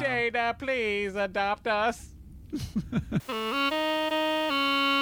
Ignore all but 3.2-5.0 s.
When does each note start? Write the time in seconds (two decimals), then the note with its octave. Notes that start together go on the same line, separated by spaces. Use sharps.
3.29 C4
3.33 A3
3.53 C#4
3.71 D#4
4.11 D#4
4.51 C#4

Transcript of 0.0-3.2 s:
Data, please adopt us.